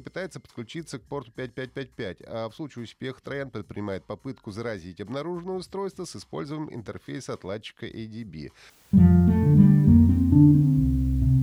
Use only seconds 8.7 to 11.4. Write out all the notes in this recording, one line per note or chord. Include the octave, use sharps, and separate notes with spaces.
G3
F2 F3
A3
D3
G3
F2 A#3
C4
D3 D4
C4
C2
C3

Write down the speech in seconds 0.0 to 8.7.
пытается подключиться к порту 5555. А в случае успеха Троян предпринимает попытку заразить обнаруженное устройство с использованием интерфейса отладчика ADB.